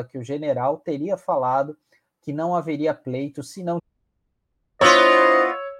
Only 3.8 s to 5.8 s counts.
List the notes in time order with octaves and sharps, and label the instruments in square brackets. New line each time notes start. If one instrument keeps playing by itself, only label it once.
[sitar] B3 F4 [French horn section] D4 E4 C5 [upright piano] C#5 E6 [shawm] D#5